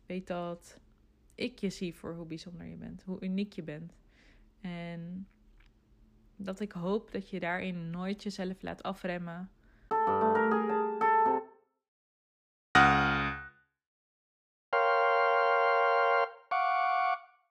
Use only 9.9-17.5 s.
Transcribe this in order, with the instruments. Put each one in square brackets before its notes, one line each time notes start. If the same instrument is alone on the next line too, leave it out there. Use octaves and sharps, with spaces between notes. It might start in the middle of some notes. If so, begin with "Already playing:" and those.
[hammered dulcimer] A4
G2
A3
A#4
G#4
A5
A4
C3
[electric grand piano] C#2 F#5 D#6 F6 F#6 A#6
[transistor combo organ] A#4 C#5 F5 G5 C6 F6
F5 F#5 C#6 D6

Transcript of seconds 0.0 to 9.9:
Weet dat ik je zie voor hoe bijzonder je bent, hoe uniek je bent. En dat ik hoop dat je daarin nooit jezelf laat afremmen